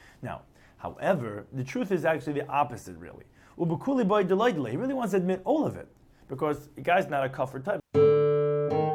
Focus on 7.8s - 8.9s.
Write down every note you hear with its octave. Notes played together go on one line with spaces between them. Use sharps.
D3
D#3